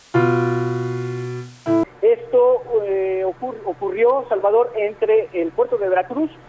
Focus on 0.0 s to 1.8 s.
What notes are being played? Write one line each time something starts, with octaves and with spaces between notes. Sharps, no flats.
B2 F4
A2 E4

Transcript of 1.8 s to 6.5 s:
Esto eh, ocur- ocurrió, Salvador, entre el puerto de Veracruz